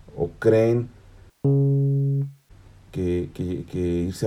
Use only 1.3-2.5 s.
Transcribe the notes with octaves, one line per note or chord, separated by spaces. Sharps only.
C#3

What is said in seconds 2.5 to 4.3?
que, irse